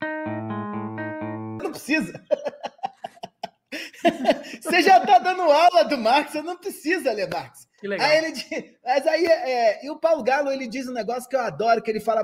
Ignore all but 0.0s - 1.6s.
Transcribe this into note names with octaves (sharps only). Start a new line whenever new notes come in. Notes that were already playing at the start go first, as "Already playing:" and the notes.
D#4
A2
G#3
A2
D#4
A2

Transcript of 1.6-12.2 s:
não precisa. você já está dando aula do Marx, você não precisa ler Marx. Que legal. Aí ele diz, mas aí, é, e o Paulo Galo, ele diz um negócio que eu adoro, que ele fala